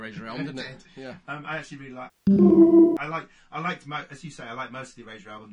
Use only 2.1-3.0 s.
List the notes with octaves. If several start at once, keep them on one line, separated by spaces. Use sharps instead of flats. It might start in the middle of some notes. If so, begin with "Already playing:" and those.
G3
F4
E4